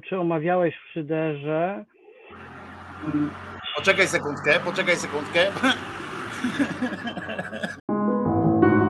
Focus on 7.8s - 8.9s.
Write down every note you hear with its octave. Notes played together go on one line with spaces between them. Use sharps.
G#3
B3
A1
A1
G#2 F#4